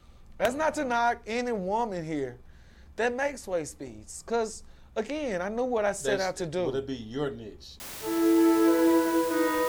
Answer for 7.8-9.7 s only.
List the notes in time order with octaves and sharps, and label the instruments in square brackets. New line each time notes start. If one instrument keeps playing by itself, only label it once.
[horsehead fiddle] E4 [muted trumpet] A4
[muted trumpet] A4
B4
[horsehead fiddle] D#4 [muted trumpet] B4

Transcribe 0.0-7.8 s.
That's not to knock any woman here that makes waist beads. Cause again, I knew what I set That's- out to do. Would it be your niche?